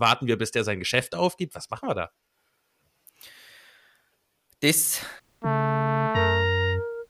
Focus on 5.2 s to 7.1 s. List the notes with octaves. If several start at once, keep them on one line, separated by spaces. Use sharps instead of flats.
C#3 A3
F#2 A#4 A#5